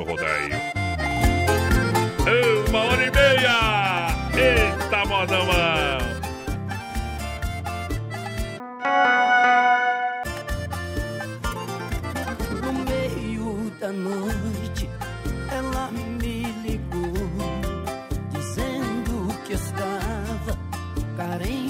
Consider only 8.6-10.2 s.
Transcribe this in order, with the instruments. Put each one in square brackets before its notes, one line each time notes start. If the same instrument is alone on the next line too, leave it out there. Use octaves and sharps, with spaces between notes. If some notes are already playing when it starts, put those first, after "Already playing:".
Already playing: [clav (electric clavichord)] B3
[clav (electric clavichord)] C#4 [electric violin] F#5
[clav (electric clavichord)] B3
B3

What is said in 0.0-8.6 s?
no Rodeio. Uma hora e meia! Eita, modão, mano!